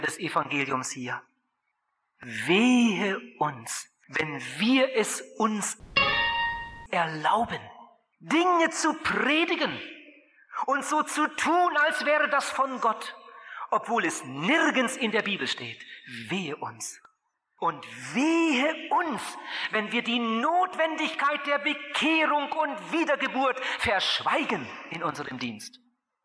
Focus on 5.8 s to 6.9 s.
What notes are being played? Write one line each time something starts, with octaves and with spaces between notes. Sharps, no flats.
C#5
G#4
D5
A#5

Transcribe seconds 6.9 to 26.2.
erlauben, Dinge zu predigen und so zu tun, als wäre das von Gott, obwohl es nirgends in der Bibel steht. Wehe uns. Und wehe uns, wenn wir die Notwendigkeit der Bekehrung und Wiedergeburt verschweigen in unserem Dienst